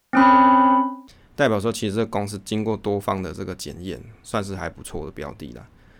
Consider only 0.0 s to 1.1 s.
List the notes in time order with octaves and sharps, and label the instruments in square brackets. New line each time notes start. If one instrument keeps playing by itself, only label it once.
[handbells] C4 C#4 B5